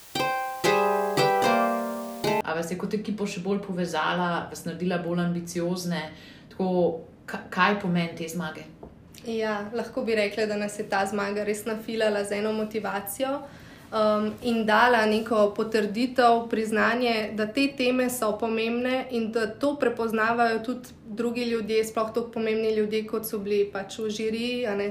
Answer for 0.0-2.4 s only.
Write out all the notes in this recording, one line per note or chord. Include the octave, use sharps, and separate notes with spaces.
C5 G5
G3 G#4 C5 E5
G4 B4 E5 G5
A#3 C5 D5
G#3 A3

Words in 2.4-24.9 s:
Ali vas je kot ekipo še bolj povezala, vas naredila bolj ambiciozne? Tako, kaj pomeni te zmage? Ja, lahko bi rekla, da nas je ta zmaga res nafilala z eno motivacijo um, in dala neko potrditev, priznanje, da te teme so pomembne in da to prepoznavajo tudi drugi ljudje, sploh tako pomembni ljudje, kot so bili pač v žiriji, a ne